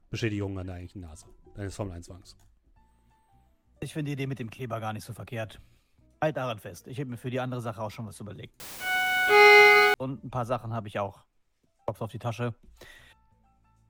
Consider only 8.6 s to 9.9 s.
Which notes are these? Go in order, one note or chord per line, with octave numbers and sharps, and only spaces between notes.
F#5
G#4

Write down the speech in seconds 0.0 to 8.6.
Beschädigungen an der eigentlichen Nase deines Formel 1-Wagens. Ich finde die Idee mit dem Kleber gar nicht so verkehrt. Halt daran fest. Ich habe mir für die andere Sache auch schon was überlegt.